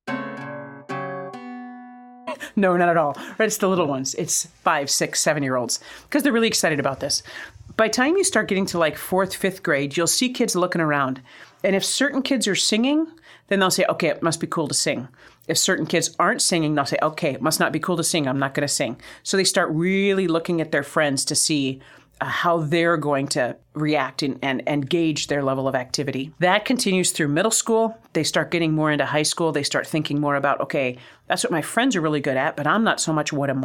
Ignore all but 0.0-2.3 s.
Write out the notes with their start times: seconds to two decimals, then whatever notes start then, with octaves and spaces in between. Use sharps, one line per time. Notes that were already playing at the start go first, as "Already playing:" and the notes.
0.07 C#3 A3 B3 C4 C#5
0.37 A#2 C#3
0.89 C#3 F#3 C#4 G4
1.33 B3